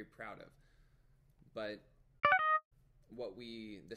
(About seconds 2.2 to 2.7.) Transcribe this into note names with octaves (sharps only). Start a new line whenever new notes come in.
D5
F#5
D#5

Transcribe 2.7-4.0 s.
what we the